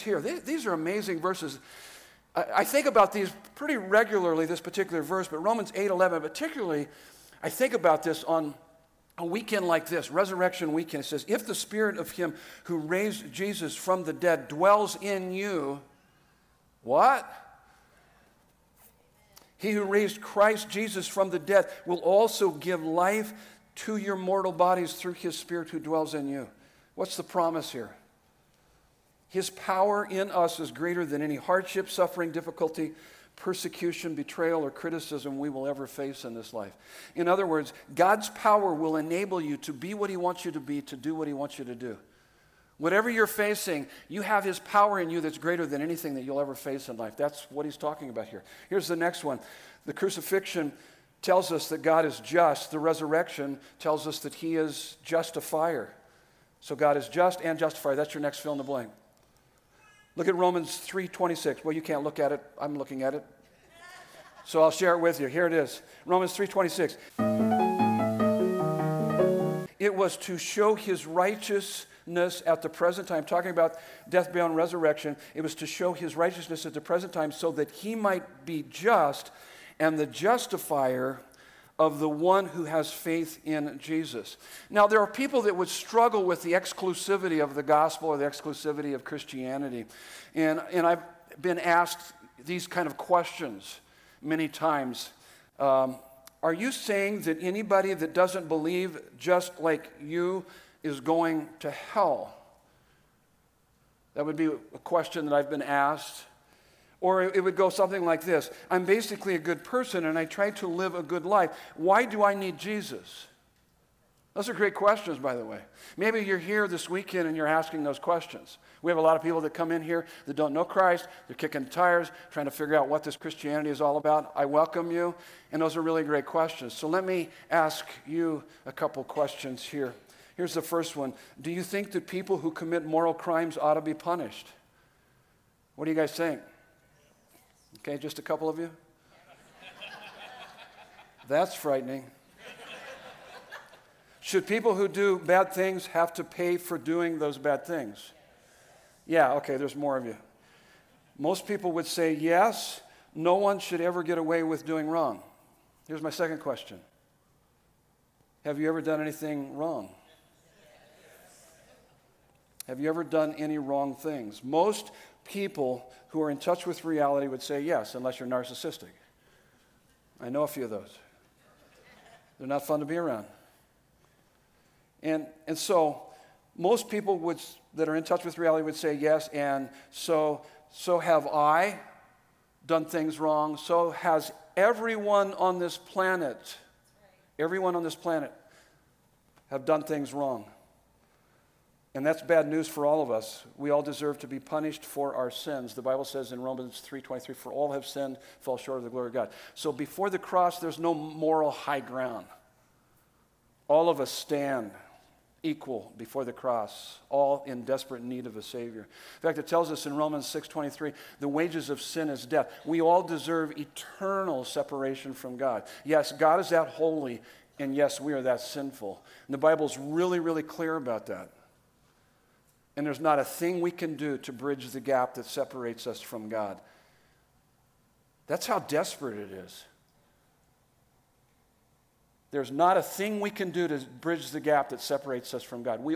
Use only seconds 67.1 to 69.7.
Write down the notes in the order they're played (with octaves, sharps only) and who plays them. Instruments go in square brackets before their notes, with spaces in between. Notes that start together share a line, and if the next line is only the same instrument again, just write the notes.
[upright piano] A2 D#5
A3 E5
F#5
F#3 G#5
A2 G#5
A2 E5
A3 D#5
F#3
D#3
D#3
A3
D#5
F#3 C#5
D#3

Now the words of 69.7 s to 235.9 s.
It was to show his righteousness at the present time, talking about death, burial, and resurrection. It was to show his righteousness at the present time so that he might be just and the justifier of the one who has faith in Jesus. Now, there are people that would struggle with the exclusivity of the gospel or the exclusivity of Christianity. And, and I've been asked these kind of questions many times. Um, are you saying that anybody that doesn't believe just like you is going to hell? That would be a question that I've been asked. Or it would go something like this I'm basically a good person and I try to live a good life. Why do I need Jesus? Those are great questions, by the way. Maybe you're here this weekend and you're asking those questions. We have a lot of people that come in here that don't know Christ. They're kicking tires, trying to figure out what this Christianity is all about. I welcome you, and those are really great questions. So let me ask you a couple questions here. Here's the first one Do you think that people who commit moral crimes ought to be punished? What do you guys think? Okay, just a couple of you? That's frightening. Should people who do bad things have to pay for doing those bad things? Yeah, okay, there's more of you. Most people would say yes, no one should ever get away with doing wrong. Here's my second question Have you ever done anything wrong? Have you ever done any wrong things? Most people who are in touch with reality would say yes, unless you're narcissistic. I know a few of those. They're not fun to be around. And, and so, most people would, that are in touch with reality would say yes, and so, so have I done things wrong. So has everyone on this planet. Everyone on this planet have done things wrong. And that's bad news for all of us. We all deserve to be punished for our sins. The Bible says in Romans 3:23 for all have sinned, fall short of the glory of God. So before the cross there's no moral high ground. All of us stand equal before the cross, all in desperate need of a Savior. In fact, it tells us in Romans 6:23, the wages of sin is death. We all deserve eternal separation from God. Yes, God is that holy, and yes, we are that sinful. And the Bible's really, really clear about that. And there's not a thing we can do to bridge the gap that separates us from God. That's how desperate it is. There's not a thing we can do to bridge the gap that separates us from God. We